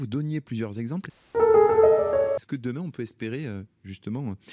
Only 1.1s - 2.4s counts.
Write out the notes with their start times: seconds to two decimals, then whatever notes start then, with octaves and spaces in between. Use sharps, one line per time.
1.35 A#4
1.40 A4
1.54 G#4
1.69 A4
1.83 D#5
1.99 D5
2.13 C#5